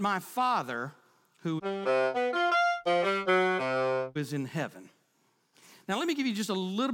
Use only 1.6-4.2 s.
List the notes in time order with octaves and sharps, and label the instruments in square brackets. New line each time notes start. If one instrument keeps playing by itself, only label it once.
[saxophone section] G3
C3
B3
F4
F5
F3
G3
F#3
C3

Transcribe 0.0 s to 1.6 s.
my Father who